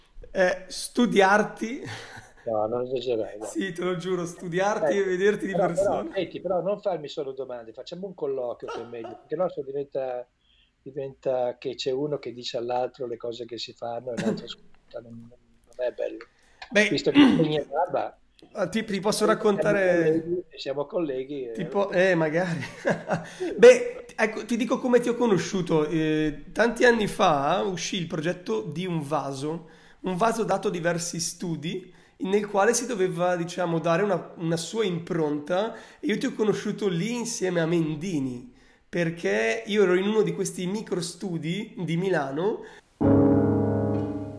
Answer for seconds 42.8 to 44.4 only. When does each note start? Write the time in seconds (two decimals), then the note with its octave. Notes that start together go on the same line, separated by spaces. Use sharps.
43.01 D2 G#2 C#3 G#3 A#3 C#4